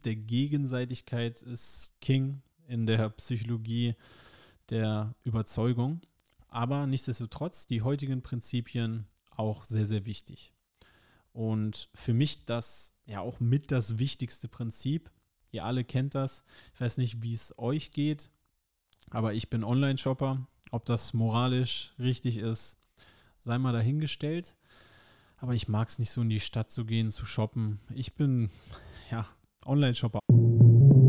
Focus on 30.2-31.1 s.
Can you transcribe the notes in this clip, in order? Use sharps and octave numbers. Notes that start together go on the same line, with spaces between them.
A#2
A#2
C#3
C3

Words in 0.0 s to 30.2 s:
der Gegenseitigkeit ist King in der Psychologie der Überzeugung aber nichtsdestotrotz die heutigen Prinzipien auch sehr, sehr wichtig. Und für mich das ja auch mit das wichtigste Prinzip. Ihr alle kennt das. Ich weiß nicht, wie es euch geht, aber ich bin Online-Shopper. Ob das moralisch richtig ist, sei mal dahingestellt. Aber ich mag es nicht so in die Stadt zu gehen, zu shoppen. Ich bin ja Online-Shopper,